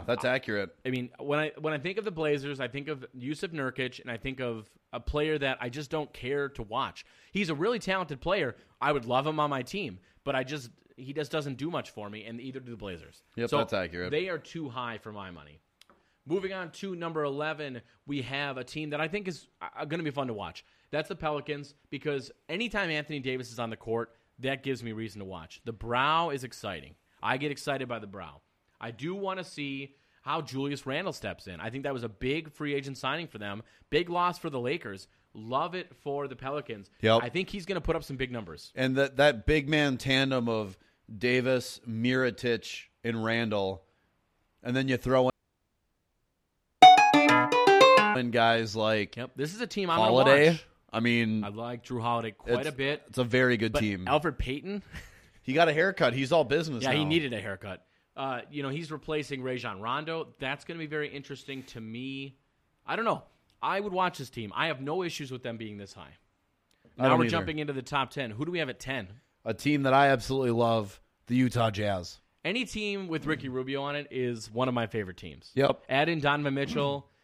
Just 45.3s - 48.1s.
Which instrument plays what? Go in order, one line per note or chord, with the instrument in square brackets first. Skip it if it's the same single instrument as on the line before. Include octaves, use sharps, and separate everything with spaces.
[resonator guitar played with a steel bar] F#5
G#5
D4
B2
B4
G4
C5
G#3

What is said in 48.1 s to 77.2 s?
in guys like Yep. This is a team I'm Holiday. I mean, I like Jrue Holiday quite a bit. It's a very good But team. Elfrid Payton, he got a haircut. He's all business. yeah, he needed a haircut. Uh, you know, he's replacing Rajon Rondo. That's going to be very interesting to me. I don't know. I would watch this team. I have no issues with them being this high. Now we're either. jumping into the top 10. Who do we have at 10? a team that I absolutely love, the Utah Jazz. Any team with Ricky Rubio on it is one of my favorite teams. Yep. Add in Donovan Mitchell,